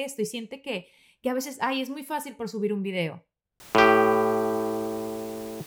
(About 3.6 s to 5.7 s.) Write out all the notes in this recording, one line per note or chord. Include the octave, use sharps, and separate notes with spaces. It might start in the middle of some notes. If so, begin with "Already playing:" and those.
A2 G4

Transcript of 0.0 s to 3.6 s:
esto y siente que, que a veces, ay, es muy fácil por subir un video.